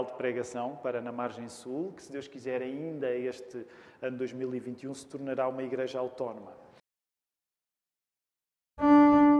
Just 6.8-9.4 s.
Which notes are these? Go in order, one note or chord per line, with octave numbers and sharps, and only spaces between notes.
D4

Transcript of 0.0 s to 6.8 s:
de pregação para na Margem Sul, que se Deus quiser ainda este ano 2021 se tornará uma igreja autónoma.